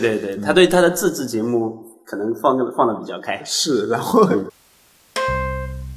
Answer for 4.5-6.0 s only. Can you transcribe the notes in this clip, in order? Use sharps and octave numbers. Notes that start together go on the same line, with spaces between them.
C5
C2